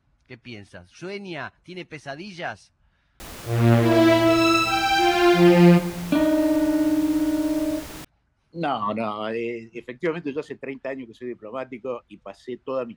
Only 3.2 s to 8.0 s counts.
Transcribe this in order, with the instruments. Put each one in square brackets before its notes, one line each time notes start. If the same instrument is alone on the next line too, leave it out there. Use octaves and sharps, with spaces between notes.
[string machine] A#2
E4
E6
G5
F4
F3
[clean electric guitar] D4 D#4